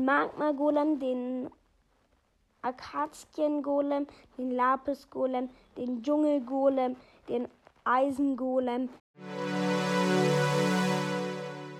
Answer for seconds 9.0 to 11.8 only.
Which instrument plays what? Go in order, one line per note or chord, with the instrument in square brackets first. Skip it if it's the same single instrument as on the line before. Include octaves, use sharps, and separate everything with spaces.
[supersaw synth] D3 F#3 B4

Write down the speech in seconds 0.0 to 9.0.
Magma Golem, den Akazien Golem, den Lapis Golem, den Dschungel Golem, den Eisengolem,